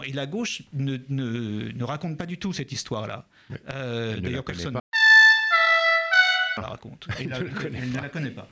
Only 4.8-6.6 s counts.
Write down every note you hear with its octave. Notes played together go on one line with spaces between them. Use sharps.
A5
E5
F#5